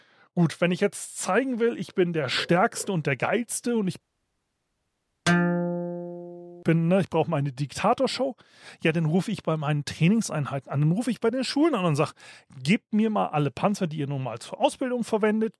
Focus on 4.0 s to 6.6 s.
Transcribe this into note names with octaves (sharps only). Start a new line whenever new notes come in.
F3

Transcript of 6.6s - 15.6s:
bin, ne, ich brauche meine Diktatorshow, ja, dann rufe ich bei meinen Trainingseinheiten an, dann rufe ich bei den Schulen an und sage, gebt mir mal alle Panzer, die ihr nun mal zur Ausbildung verwendet.